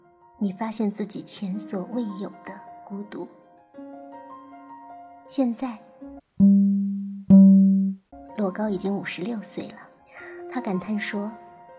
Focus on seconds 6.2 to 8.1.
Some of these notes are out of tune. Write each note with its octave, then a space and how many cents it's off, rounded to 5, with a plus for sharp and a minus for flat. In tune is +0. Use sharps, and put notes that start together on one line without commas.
G3 +20
G3 -20